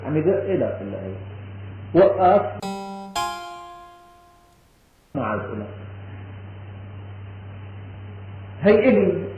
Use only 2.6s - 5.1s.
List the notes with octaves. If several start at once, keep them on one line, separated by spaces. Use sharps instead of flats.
G3
F4 G#5 C6 D6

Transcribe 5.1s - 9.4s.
مع الأولى هي إلي